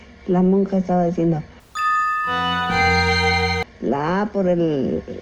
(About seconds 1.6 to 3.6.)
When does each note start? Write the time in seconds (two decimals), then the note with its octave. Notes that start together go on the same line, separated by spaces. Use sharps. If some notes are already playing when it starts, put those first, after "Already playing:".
1.75 D#6 A6 E7
2.25 F2 B4 F#5
2.70 F2 A#4 G5 C7